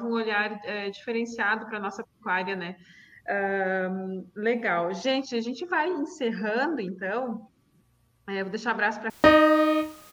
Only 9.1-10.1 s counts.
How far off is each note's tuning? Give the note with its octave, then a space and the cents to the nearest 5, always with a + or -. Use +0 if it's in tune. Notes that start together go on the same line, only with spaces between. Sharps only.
D#4 +0 D#5 -35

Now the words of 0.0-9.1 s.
um olhar é, diferenciado para a nossa pecuária, né? legal. Gente, a gente vai encerrando, então. É, vou deixar um abraço para